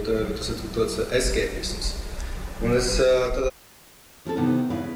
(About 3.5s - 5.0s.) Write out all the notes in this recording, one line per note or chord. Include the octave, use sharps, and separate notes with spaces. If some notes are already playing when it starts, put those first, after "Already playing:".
D#3 F3 C4 A4
C3 D#3 E3 B3 D#4
E2 C#3 E4 B4 F5